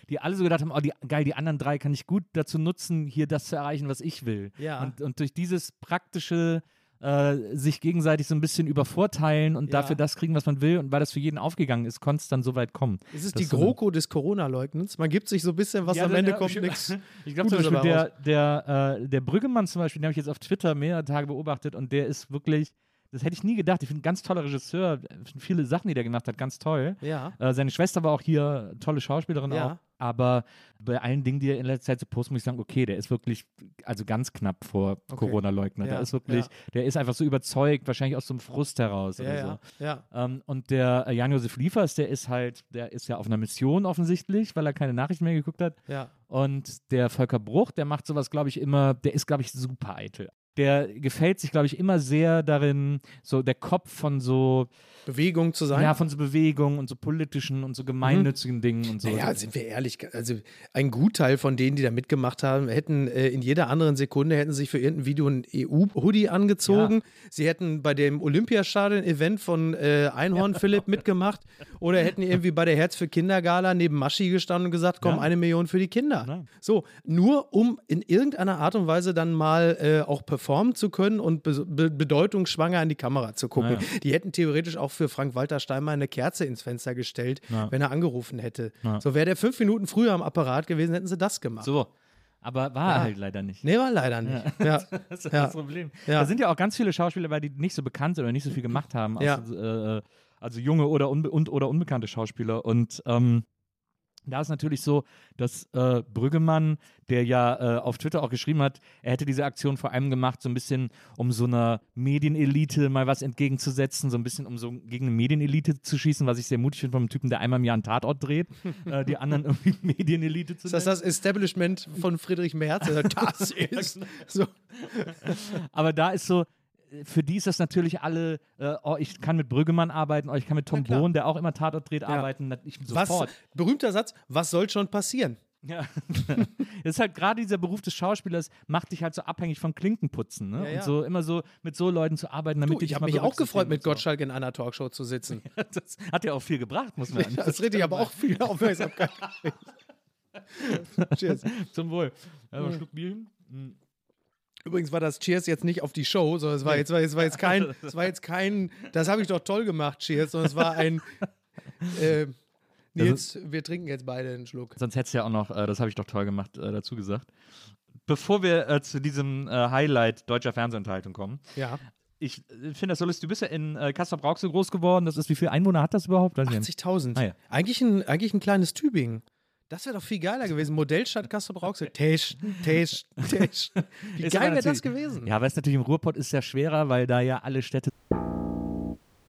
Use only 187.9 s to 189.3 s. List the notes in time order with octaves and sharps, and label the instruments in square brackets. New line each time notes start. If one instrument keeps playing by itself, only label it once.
[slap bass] A#1 E2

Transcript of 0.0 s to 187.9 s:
die alle so gedacht haben, oh, die, geil, die anderen drei kann ich gut dazu nutzen, hier das zu erreichen, was ich will. Ja. Und, und durch dieses praktische äh, sich gegenseitig so ein bisschen übervorteilen und Ja. dafür das kriegen, was man will und weil das für jeden aufgegangen ist, konnte es dann so weit kommen. Es ist Das die so- GroKo des Corona-Leugnens. Man gibt sich so ein bisschen, was Ja, am dann, Ende ja, kommt, ich- nichts. Ich glaube zum Beispiel, der, der, äh, der Brüggemann zum Beispiel, den habe ich jetzt auf Twitter mehrere Tage beobachtet und der ist wirklich, das hätte ich nie gedacht, ich finde ein ganz toller Regisseur, find viele Sachen, die der gemacht hat, ganz toll. Ja. Äh, seine Schwester war auch hier, tolle Schauspielerin Ja. auch. Aber bei allen Dingen, die er in letzter Zeit so postet, muss ich sagen, okay, der ist wirklich, also ganz knapp vor Corona-Leugner. Ja, Der ist wirklich, ja. der ist einfach so überzeugt, wahrscheinlich aus so einem Frust heraus Ja, oder so. ja. Ähm, und der äh, Jan-Josef Liefers, der ist halt, der ist ja auf einer Mission offensichtlich, weil er keine Nachrichten mehr geguckt hat. Ja. Und der Volker Bruch, der macht sowas, glaube ich, immer, der ist, glaube ich, super eitel. Der gefällt sich, glaube ich, immer sehr darin, so der Kopf von so, Bewegung zu sein. ja, von so Bewegungen und so politischen und so gemeinnützigen Dingen und so. Naja, sind wir ehrlich, also ein Gutteil von denen, die da mitgemacht haben, hätten äh, in jeder anderen Sekunde hätten sich für irgendein Video ein EU-Hoodie angezogen. Sie hätten bei dem Olympiastadion-Event von äh, Einhorn Philipp mitgemacht oder hätten irgendwie bei der Herz für Kinder-Gala neben Maschi gestanden und gesagt, komm, Ja. eine Million für die Kinder. Ja. So, nur um in irgendeiner Art und Weise dann mal äh, auch performen zu können und be be bedeutungsschwanger an die Kamera zu gucken. Ja. Die hätten theoretisch auch für Frank-Walter Steinmeier eine Kerze ins Fenster gestellt, Ja. wenn er angerufen hätte. Ja. So wäre der fünf Minuten früher am Apparat gewesen, hätten sie das gemacht. So. Aber war Ja. er halt leider nicht. Nee, war leider nicht. Ja. Das ist Ja. das Problem. Ja. Da sind ja auch ganz viele Schauspieler, weil die nicht so bekannt sind oder nicht so viel gemacht haben. Ja. Also, äh, also junge oder, unbe und, oder unbekannte Schauspieler. Und ähm, da ist natürlich so, dass äh, Brüggemann, der ja äh, auf Twitter auch geschrieben hat, er hätte diese Aktion vor allem gemacht, so ein bisschen, um so einer Medienelite mal was entgegenzusetzen, so ein bisschen, um so gegen eine Medienelite zu schießen, was ich sehr mutig finde von einem Typen, der einmal im Jahr einen Tatort dreht, äh, die anderen irgendwie Medienelite zu Ist das nennen. das Establishment von Friedrich Merz? Also, Das ist so. Aber da ist so, für die ist das natürlich alle, äh, oh, ich kann mit Brüggemann arbeiten, oh, ich kann mit Tom. Bohn, der auch immer Tatort dreht, arbeiten. na- Ich Was, sofort. berühmter Satz, was soll schon passieren? Ja. das ist halt gerade dieser Beruf des Schauspielers, macht dich halt so abhängig von Klinkenputzen. Ne? Ja, ja. Und so immer so mit so Leuten zu arbeiten, damit Du, ich habe mich auch gefreut, mit Gottschalk in einer Talkshow zu sitzen. So. Das hat ja auch viel gebracht, muss man Das ist richtig, aber auch viel Aufmerksamkeit. Cheers. Zum Wohl. Ja, Schluck Bier hin. Übrigens war das Cheers jetzt nicht auf die Show, sondern es war jetzt, war jetzt, war jetzt kein, es war jetzt kein, das habe ich doch toll gemacht, Cheers, sondern es war ein, äh, Nils, wir trinken jetzt beide einen Schluck. Sonst hättest du ja auch noch, äh, das habe ich doch toll gemacht, äh, dazu gesagt. Bevor wir äh, zu diesem äh, Highlight deutscher Fernsehunterhaltung kommen, Ja. ich äh, finde das so lustig. Du bist ja in äh, Kassel-Brauxel groß geworden. Das ist, wie viele Einwohner hat das überhaupt? Weiß ich nicht. 80.000. Ah, ja. eigentlich, ein, eigentlich ein kleines Tübingen. Das wäre doch viel geiler gewesen. Modellstadt Kassel Brauxel. Testen, testen, testen. Wie Ist geil wäre das gewesen? Ja, aber es ist natürlich im Ruhrpott ist ja schwerer, weil da ja alle Städte